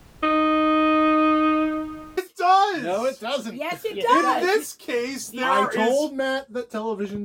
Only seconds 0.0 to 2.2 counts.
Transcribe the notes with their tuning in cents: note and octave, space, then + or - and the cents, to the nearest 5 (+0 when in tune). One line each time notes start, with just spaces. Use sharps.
D#4 -5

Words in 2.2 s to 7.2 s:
it does. No, it doesn't. yes, it does. In this case, there I is- told Matt that television